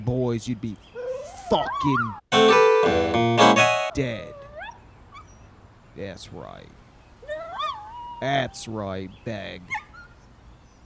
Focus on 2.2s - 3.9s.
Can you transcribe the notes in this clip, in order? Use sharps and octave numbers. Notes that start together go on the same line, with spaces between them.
A3 C4 F#5
G4 A4 B4
E2 G2
A#2
G#3 A#3 C#4 E4 C5 F#5
C#5 D#5 E5 F#5 G#5